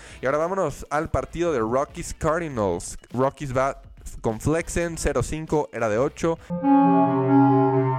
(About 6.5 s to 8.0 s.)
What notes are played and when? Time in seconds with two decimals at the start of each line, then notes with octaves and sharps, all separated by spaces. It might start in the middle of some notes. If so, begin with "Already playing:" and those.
Already playing: F3
6.62 C#4
6.84 C3
7.06 C3
7.27 C#4
7.49 C3
7.71 C3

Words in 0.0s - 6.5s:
Y ahora vámonos al partido de Rockies Cardinals. Rockies va con Flexen 0-5, era de 8.